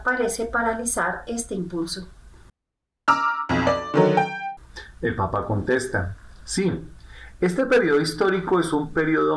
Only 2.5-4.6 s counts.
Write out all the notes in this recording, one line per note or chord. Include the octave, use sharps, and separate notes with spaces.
A#5 D6 E6 F6
B1 F2
D5
D3 D#3 F#3
G5